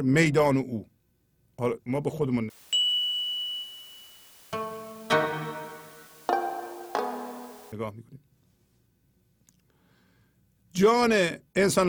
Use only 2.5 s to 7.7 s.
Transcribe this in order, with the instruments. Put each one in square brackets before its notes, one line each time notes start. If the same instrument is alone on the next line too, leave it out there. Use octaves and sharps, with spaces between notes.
[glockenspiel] F#7
[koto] A3
D#3 D#4 F#4 G4 D#5 E5
[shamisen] F4 G5
G#3 A3 B3